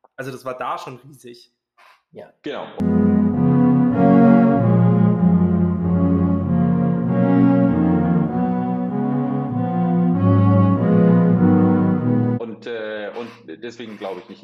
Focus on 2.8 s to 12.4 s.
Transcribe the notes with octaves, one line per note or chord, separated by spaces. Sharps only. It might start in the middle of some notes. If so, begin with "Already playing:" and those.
Already playing: F#2 F3 G#3 B3
C#3 F3 B3
C#3 F#3 A#3 C#4
A#2 F3 G#3
F#2 F3 G#3
F#2 F3 G#3 C#4
C#3 F3 A#3
B2 F#3 A#3 C#4
F2 D#3 A#3
B2 F#3 B3
C#3 G#3 B3
A#2 F3 B3
G#2 F#3 C#4
A#2 F3 G#3 B3
G#2 D#3 F#3 B3
A#2 G#3 B3